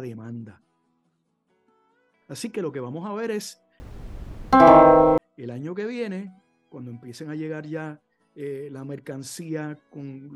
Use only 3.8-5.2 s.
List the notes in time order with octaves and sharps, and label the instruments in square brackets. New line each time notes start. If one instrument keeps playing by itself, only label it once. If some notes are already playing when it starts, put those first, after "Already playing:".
[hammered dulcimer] C4
E3
D#3